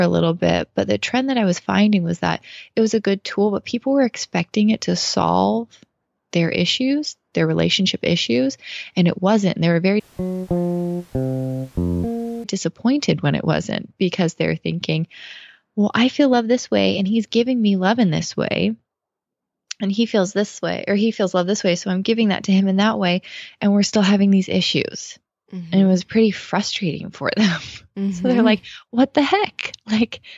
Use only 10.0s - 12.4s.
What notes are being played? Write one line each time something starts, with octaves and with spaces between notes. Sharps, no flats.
F#3
F3
C3
F2
A#3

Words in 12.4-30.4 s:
disappointed when it wasn't because they're thinking, well, I feel love this way, and he's giving me love in this way. And he feels this way, or he feels love this way. So I'm giving that to him in that way. And we're still having these issues. And it was pretty frustrating for them. So they're Mhm. like, what the heck? Like,